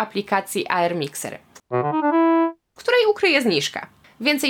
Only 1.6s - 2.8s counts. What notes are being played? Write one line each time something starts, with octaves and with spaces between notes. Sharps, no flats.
B2
D3
D#4
D4
E4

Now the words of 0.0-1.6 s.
aplikacji AR Mixer, w